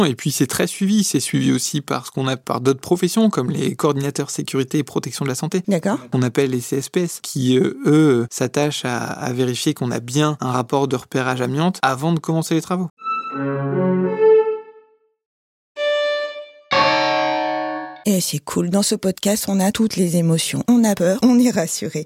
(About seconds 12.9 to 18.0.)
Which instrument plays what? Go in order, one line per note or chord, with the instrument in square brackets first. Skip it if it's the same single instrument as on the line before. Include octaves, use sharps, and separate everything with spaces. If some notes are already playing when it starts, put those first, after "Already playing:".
[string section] E6
C#3
F#3
A4
[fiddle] D5
[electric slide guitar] D#4 C#5 [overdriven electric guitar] F#5 A5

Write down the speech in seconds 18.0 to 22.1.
Et c'est cool. Dans ce podcast, on a toutes les émotions. On a peur, on est rassuré.